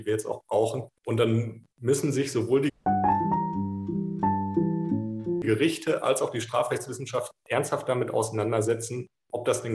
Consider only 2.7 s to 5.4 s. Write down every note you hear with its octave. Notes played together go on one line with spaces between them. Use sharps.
G2 F#5
G#5
A5
E3 G3
A#5
G2
E3 G3
G2 A5
E3 G3
A2
F3